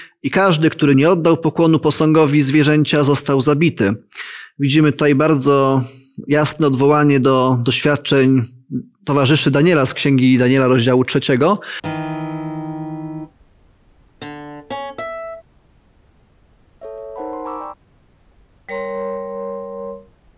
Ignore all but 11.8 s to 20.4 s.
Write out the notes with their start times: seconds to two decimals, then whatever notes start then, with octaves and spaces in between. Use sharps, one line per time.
11.84 D#3 E3
14.22 D3
14.70 C#4
14.98 E5
16.81 A4 C#5 E5
16.98 C#5
17.16 D#4 A#4 C5 F#5 A5 B5
17.33 C6
17.45 G#5 A#5 B5 C#6 D6 E6
17.60 D5 G5
18.69 G3 A#4 C#5 A#5 C6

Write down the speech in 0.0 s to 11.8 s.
i każdy, który nie oddał pokłonu posągowi zwierzęcia, został zabity. Widzimy tutaj bardzo jasne odwołanie do doświadczeń towarzyszy Daniela z księgi Daniela rozdziału trzeciego,